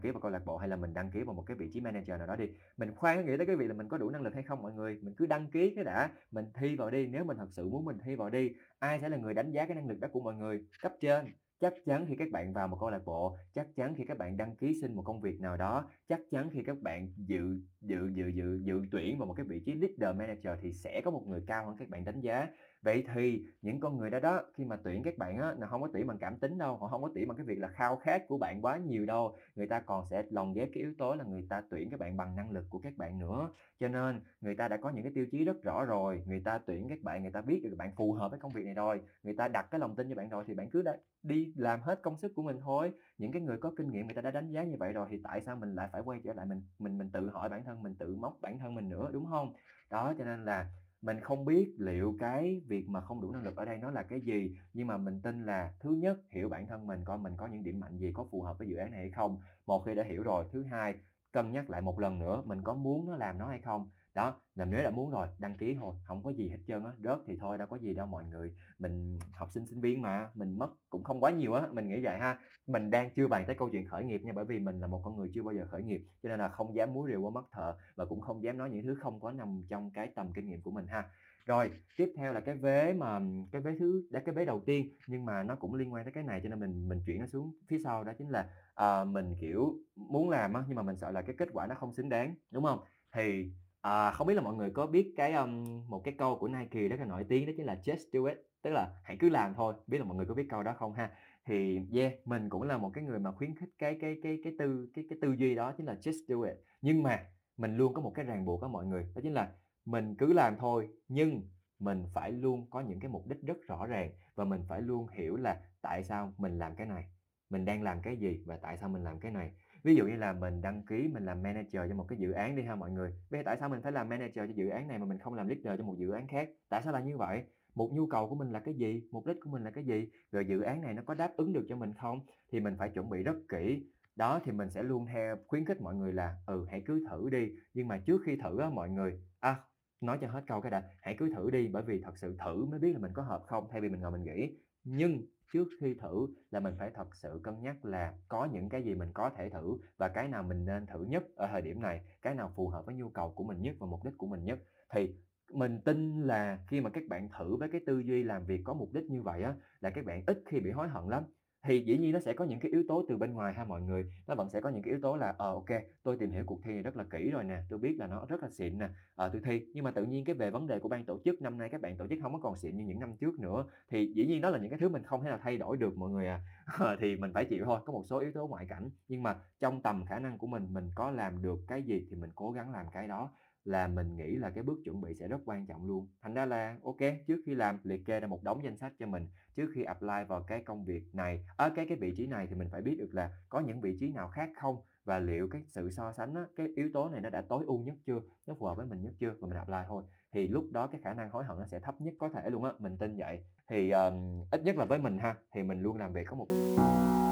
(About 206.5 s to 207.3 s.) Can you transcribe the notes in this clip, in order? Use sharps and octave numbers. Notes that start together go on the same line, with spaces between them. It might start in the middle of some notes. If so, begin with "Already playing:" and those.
Already playing: F#3 B3
B1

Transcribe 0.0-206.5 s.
ký vào câu lạc bộ hay là mình đăng ký vào một cái vị trí manager nào đó đi mình khoan nghĩ tới cái việc là mình có đủ năng lực hay không mọi người mình cứ đăng ký cái đã mình thi vào đi. Nếu mình thật sự muốn mình thi vào đi ai sẽ là người đánh giá cái năng lực đó của mọi người? Cấp trên chắc chắn khi các bạn vào một câu lạc bộ, chắc chắn khi các bạn đăng ký xin một công việc nào đó, chắc chắn khi các bạn dự dự dự dự dự tuyển vào một cái vị trí leader manager thì sẽ có một người cao hơn các bạn đánh giá vậy thì những con người đó đó, khi mà tuyển các bạn á, là không có tuyển bằng cảm tính đâu họ không có tuyển bằng cái việc là khao khát của bạn quá nhiều đâu. Người ta còn sẽ lồng ghép cái yếu tố là người ta tuyển các bạn bằng năng lực của các bạn nữa. Cho nên, người ta đã có những cái tiêu chí rất rõ rồi. Người ta tuyển các bạn, người ta biết được bạn phù hợp với công việc này rồi. Người ta đặt cái lòng tin cho bạn rồi thì bạn cứ đi làm hết công sức của mình thôi. Những cái người có kinh nghiệm, người ta đã đánh giá như vậy rồi thì tại sao mình lại phải quay trở lại mình mình mình tự hỏi bản thân, mình tự móc bản thân mình nữa, đúng không đó, cho nên là mình không biết liệu cái việc mà không đủ năng lực ở đây nó là cái gì, nhưng mà mình tin là thứ nhất, hiểu bản thân mình coi mình có những điểm mạnh gì có phù hợp với dự án này hay không. Một khi đã hiểu rồi, thứ hai, cân nhắc lại một lần nữa mình có muốn nó làm nó hay không đó làm nếu đã muốn rồi đăng ký thôi không có gì hết trơn á rớt thì thôi đâu có gì đâu mọi người mình học sinh sinh viên mà mình mất cũng không quá nhiều á mình nghĩ vậy ha. Mình đang chưa bàn tới câu chuyện khởi nghiệp nha bởi vì mình là một con người chưa bao giờ khởi nghiệp cho nên là không dám múa rìu qua mắt thợ và cũng không dám nói những thứ không có nằm trong cái tầm kinh nghiệm của mình ha. Rồi tiếp theo là cái vế mà cái vế thứ đã cái vế đầu tiên nhưng mà nó cũng liên quan tới cái này cho nên mình mình chuyển nó xuống phía sau đó chính là uh, mình kiểu muốn làm á nhưng mà mình sợ là cái kết quả nó không xứng đáng đúng không? Thì À, không biết là mọi người có biết cái um, một cái câu của Nike rất là nổi tiếng đó chính là just do it tức là hãy cứ làm thôi biết là mọi người có biết câu đó không ha? Thì yeah mình cũng là một cái người mà khuyến khích cái cái cái cái tư cái cái tư duy đó chính là just do it nhưng mà mình luôn có một cái ràng buộc đó mọi người đó chính là mình cứ làm thôi nhưng mình phải luôn có những cái mục đích rất rõ ràng và mình phải luôn hiểu là tại sao mình làm cái này mình đang làm cái gì và tại sao mình làm cái này ví dụ như là mình đăng ký, mình làm manager cho một cái dự án đi ha mọi người. Bây giờ tại sao mình phải làm manager cho dự án này mà mình không làm leader cho một dự án khác? Tại sao là như vậy? Một nhu cầu của mình là cái gì? Mục đích của mình là cái gì? Rồi dự án này nó có đáp ứng được cho mình không? Thì mình phải chuẩn bị rất kỹ. Đó, thì mình sẽ luôn theo khuyến khích mọi người là ừ hãy cứ thử đi. Nhưng mà trước khi thử á mọi người à nói cho hết câu cái đã, hãy cứ thử đi bởi vì thật sự thử mới biết là mình có hợp không thay vì mình ngồi mình nghĩ. Nhưng trước khi thử là mình phải thật sự cân nhắc là có những cái gì mình có thể thử và cái nào mình nên thử nhất ở thời điểm này, cái nào phù hợp với nhu cầu của mình nhất và mục đích của mình nhất. Thì mình tin là khi mà các bạn thử với cái tư duy làm việc có mục đích như vậy á, là các bạn ít khi bị hối hận lắm thì dĩ nhiên nó sẽ có những cái yếu tố từ bên ngoài ha mọi người. Nó vẫn sẽ có những cái yếu tố là ờ ok tôi tìm hiểu cuộc thi này rất là kỹ rồi nè tôi biết là nó rất là xịn nè ờ tôi thi. Nhưng mà tự nhiên cái về vấn đề của ban tổ chức năm nay các bạn tổ chức không có còn xịn như những năm trước nữa. Thì dĩ nhiên đó là những cái thứ mình không thể nào thay đổi được mọi người à. Ờ, thì mình phải chịu thôi có một số yếu tố ngoại cảnh. Nhưng mà trong tầm khả năng của mình mình có làm được cái gì thì mình cố gắng làm cái đó là mình nghĩ là cái bước chuẩn bị sẽ rất quan trọng luôn. Thành ra là ok trước khi làm liệt kê ra một đống danh sách cho mình. Trước khi apply vào cái công việc này ở cái cái vị trí này thì mình phải biết được là có những vị trí nào khác không và liệu cái sự so sánh á, cái yếu tố này nó đã tối ưu nhất chưa nó phù hợp với mình nhất chưa và mình apply thôi. Thì lúc đó cái khả năng hối hận nó sẽ thấp nhất có thể luôn á mình tin vậy. Thì um, ít nhất là với mình ha thì mình luôn làm việc có mục